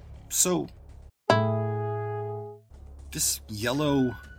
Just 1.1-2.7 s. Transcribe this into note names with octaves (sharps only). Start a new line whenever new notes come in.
A2 E4 G#4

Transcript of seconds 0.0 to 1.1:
so